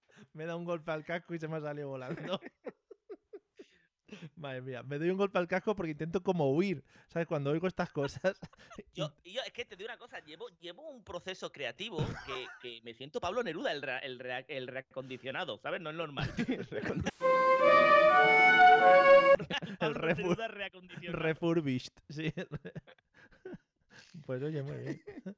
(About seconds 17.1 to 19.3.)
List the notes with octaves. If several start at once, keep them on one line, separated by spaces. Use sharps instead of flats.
C5
D5 D#5
A4 F#5
C#5